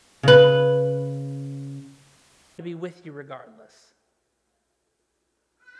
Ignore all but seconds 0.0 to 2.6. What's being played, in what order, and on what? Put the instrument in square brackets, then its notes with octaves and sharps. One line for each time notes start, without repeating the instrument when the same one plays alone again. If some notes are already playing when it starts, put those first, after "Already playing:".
[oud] C#3 B4